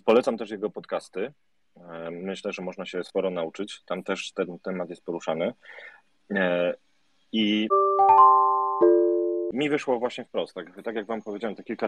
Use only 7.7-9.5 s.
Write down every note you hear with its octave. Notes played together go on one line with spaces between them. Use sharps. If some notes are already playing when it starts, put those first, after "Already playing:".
Already playing: G4 D5 D6
G5
A5
C6
F4 A4 D5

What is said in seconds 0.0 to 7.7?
polecam też jego podcasty. Myślę, że można się sporo nauczyć. Tam też ten temat jest poruszany. I